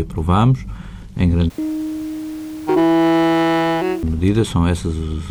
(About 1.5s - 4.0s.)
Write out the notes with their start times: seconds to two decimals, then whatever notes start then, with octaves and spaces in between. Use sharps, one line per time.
1.58 D#4
2.68 D#3 F#4
2.76 E3 E4
3.82 F#3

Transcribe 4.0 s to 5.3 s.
medida, são essas as